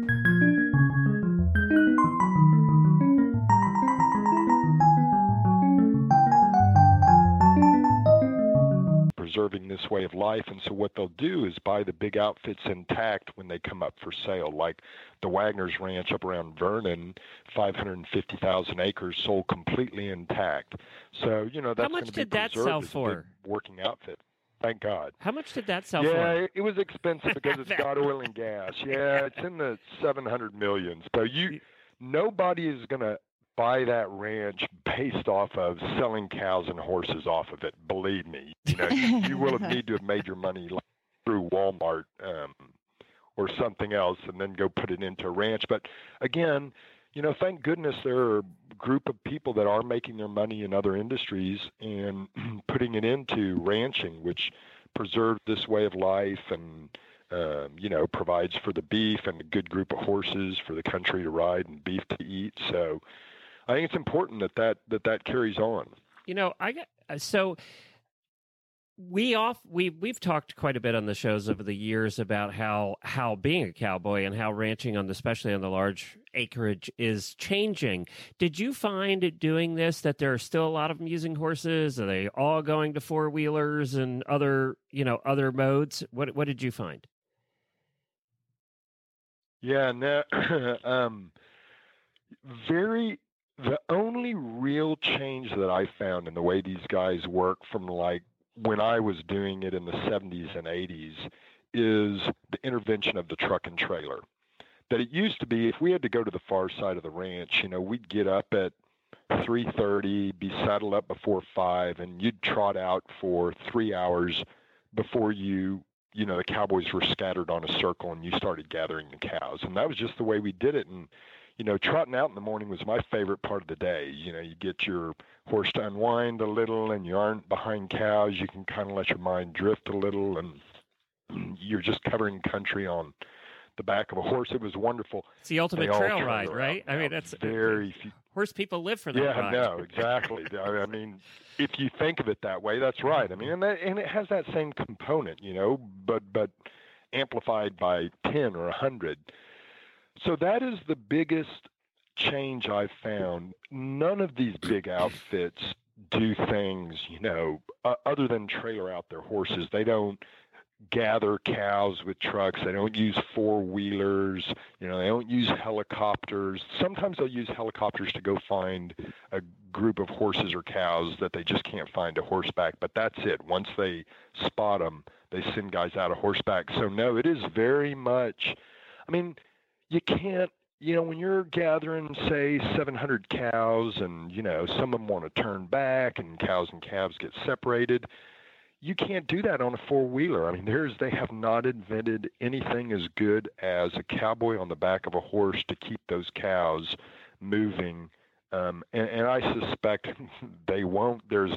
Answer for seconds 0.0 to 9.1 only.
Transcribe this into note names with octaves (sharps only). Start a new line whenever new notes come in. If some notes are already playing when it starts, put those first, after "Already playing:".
Already playing: A#3
A#2 G#6
F3 G#6
D4
A#3
C#3
C#3
G#3
F3
E2
G#3 G6
D#4
F#6
B3
C6
E3
F#3 B5
D#3
A3
D#3
F#3
C#4
A#3
A2
G3 A#5
E3 B5
A#5
C4
B5
E3 A#5
G#3 B5
A#5
E4 B5
B3 A#5
D#3
E3 G#5
B3
G3
A2
F#3
C#4
A3
C#3
E3 G5
A#3 G#5
G3
F#5
G2
D3 G5
F2
G5
F3 G#5
F2
F#3 A5
D4
A5
B3
A5
A2
E3 D#5
C4
A3
C#3
F#3
D#3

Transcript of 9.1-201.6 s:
preserving this way of life. And so what they'll do is buy the big outfits intact when they come up for sale, like the Waggoner's Ranch up around Vernon, 550,000 acres sold completely intact. So, you know, that's How much did that sell for? Working outfit. Thank God. How much did that sell yeah, for? Yeah, it was expensive because it's got oil and gas. Yeah, it's in the 700 millions. So you, nobody is going to buy that ranch based off of selling cows and horses off of it. Believe me, you know, you, will need to have made your money through Walmart um, or something else, and then go put it into a ranch. But again, you know, thank goodness there are a group of people that are making their money in other industries and putting it into ranching, which preserves this way of life and um, you know provides for the beef and a good group of horses for the country to ride and beef to eat. So I think it's important that that that, that carries on. You know, I got so we off we we've talked quite a bit on the shows over the years about how how being a cowboy and how ranching on the, especially on the large acreage is changing. Did you find doing this that there are still a lot of them using horses? Are they all going to four wheelers and other you know other modes? What what did you find? Yeah, no, um, very the only real change that I found in the way these guys work from like when I was doing it in the 70s and 80s is the intervention of the truck and trailer. That it used to be if we had to go to the far side of the ranch, you know, we'd get up at 3:30, be saddled up before 5 and you'd trot out for 3 hours before you you know the cowboys were scattered on a circle and you started gathering the cows and that was just the way we did it and you know, trotting out in the morning was my favorite part of the day. You know, you get your horse to unwind a little and you aren't behind cows. You can kind of let your mind drift a little and you're just covering country on the back of a horse. It was wonderful. It's the ultimate trail ride, right? I mean, that's very uh, few. Horse people live for that yeah, ride. no, exactly. I mean, if you think of it that way, that's right. I mean, and that, and it has that same component, you know, but but amplified by ten or a hundred. So that is the biggest change I've found. None of these big outfits do things, you know, uh, other than trailer out their horses. They don't gather cows with trucks. They don't use four wheelers. You know, they don't use helicopters. Sometimes they'll use helicopters to go find a group of horses or cows that they just can't find a horseback. But that's it. Once they spot them, they send guys out a horseback. So no, it is very much. I mean, you can't you know when you're gathering say 700 cows and you know some of them want to turn back and cows and calves get separated you can't do that on a four wheeler i mean there's they have not invented anything as good as a cowboy on the back of a horse to keep those cows moving um, and, and I suspect they won't. There's